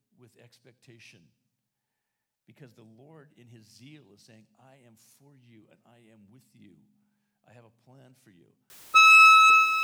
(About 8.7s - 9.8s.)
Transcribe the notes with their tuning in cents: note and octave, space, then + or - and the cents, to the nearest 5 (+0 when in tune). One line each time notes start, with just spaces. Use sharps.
E6 -30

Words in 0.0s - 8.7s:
with expectation. Because the Lord, in his zeal, is saying, I am for you and I am with you. I have a plan for you.